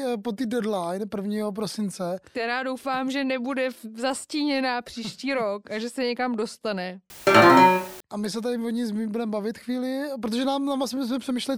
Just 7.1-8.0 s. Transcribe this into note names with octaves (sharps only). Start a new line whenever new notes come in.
G3
A2
F3
C3
F#3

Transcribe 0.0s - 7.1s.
po tý deadline 1. prosince Která doufám, že nebude zastíněná příští rok a že se někam dostane.